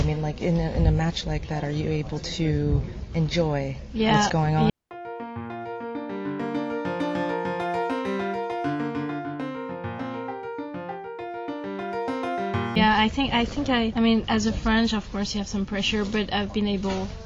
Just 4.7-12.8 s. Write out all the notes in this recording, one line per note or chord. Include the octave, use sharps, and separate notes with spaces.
F4
A#4
A#3
A#2
F4
A#4
A#3
D4
G3
D3
A#3
D4
A#4
F3
D4
F3
A#4
F3
F4
A#4
C4
G3
F4
A#4
F4
D3
A#3
D3
F4
D3
C4
A#4
F3
A#2
C4
A#4
G4
A#4
D4
F3
G4
A#4
F4
A#4
D4
G3
F4
A#4
C4
F4
G3
A#2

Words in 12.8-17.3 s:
Yeah, I think I think I I mean as a French, of course you have some pressure, but I've been able